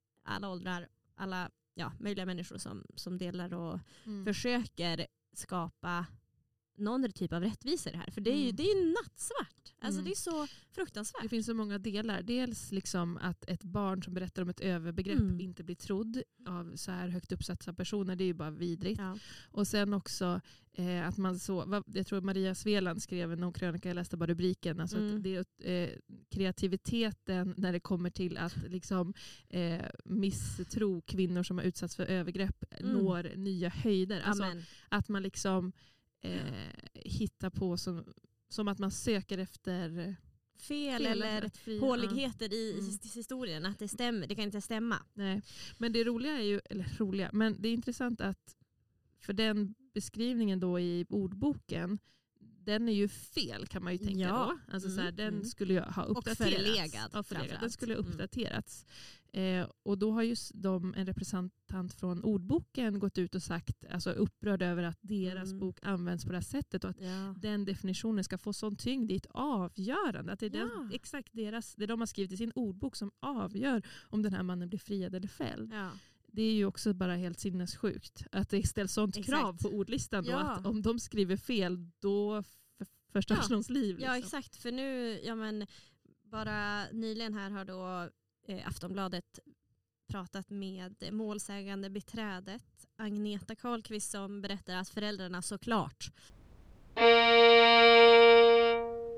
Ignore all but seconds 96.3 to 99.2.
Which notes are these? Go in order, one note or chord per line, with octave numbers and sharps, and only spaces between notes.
A#3 A#4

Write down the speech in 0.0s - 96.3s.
alla åldrar, alla ja, möjliga människor som, som delar och Mm. försöker skapa någon typ av rättvisa i det här. För det är ju, Mm. det är ju nattsvart. Alltså Mm. det är så Det fruktansvärt. finns så många delar. Dels liksom att ett barn som berättar om ett övergrepp Mm. inte blir trodd av så här högt uppsatta personer. Det är ju bara vidrigt. Ja. Och sen också eh, att man så, jag tror Maria Sveland skrev någon krönika, jag läste bara rubriken, alltså Mm. det eh, kreativiteten när det kommer till att liksom, eh, misstro kvinnor som har utsatts för övergrepp Mm. når nya höjder. Alltså Amen. att man liksom eh, hittar på som, som att man söker efter Fel, fel, eller fria- håligheter i Mm. i historien. Att det stämmer, det kan inte stämma. Nej, men det roliga är ju, eller roliga, men det är intressant att för den beskrivningen då i ordboken, den är ju fel kan man ju tänka Ja. då. Alltså Mm, så här, den mm. skulle ju ha uppdaterats. förlegad, Ja, förlegad. Den skulle ha Mm. uppdaterats. Eh, och då har just de, en representant från ordboken gått ut och sagt, alltså upprörd över att deras Mm. bok används på det här sättet och att Ja. den definitionen ska få sån tyngd. Är ett avgörande. Att det är den, exakt deras, det de har skrivit i sin ordbok som avgör om den här mannen blir friad eller fälld. Ja. Det är ju också bara helt sinnessjukt att det ställs sånt Exakt. krav på ordlistan. Då, Ja. att om de skriver fel då förstörs Ja. någons liv. ja liksom. exakt, för nu, ja men bara nyligen här har då eh, Aftonbladet pratat med målsägande beträdet Agneta Karlqvist som berättar att föräldrarna såklart